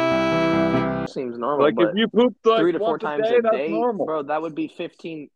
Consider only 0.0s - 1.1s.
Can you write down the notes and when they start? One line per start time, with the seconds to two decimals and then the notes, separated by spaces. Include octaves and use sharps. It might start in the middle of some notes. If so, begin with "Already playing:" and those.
Already playing: C3 E4
0.11 C2
0.32 E3
0.53 C2
0.73 C3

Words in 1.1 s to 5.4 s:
Seems normal, Like if you poop like three to four times a day, a that's day, normal. bro, that would be fifteen.